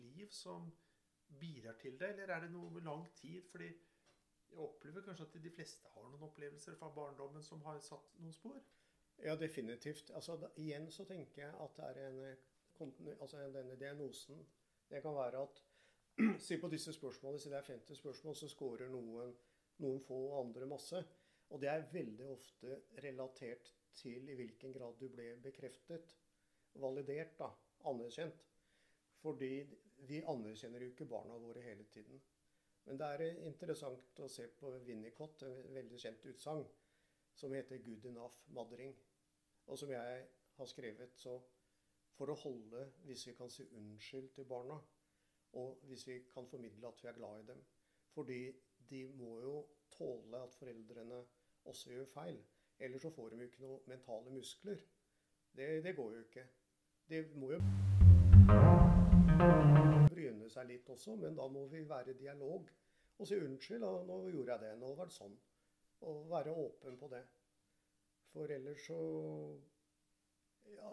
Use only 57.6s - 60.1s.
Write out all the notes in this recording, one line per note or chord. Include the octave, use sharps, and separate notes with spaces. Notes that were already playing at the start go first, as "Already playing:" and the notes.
Already playing: G2
F2
G2
G#2
F3
F3
F3
F3
D#3
F3
D#3
D3
D#3
D3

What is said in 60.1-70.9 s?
bryne seg litt også, men da må vi være i dialog. Og si unnskyld, ja, nå gjorde jeg det. Nå var det sånn. Og være åpen på det. For ellers så ja,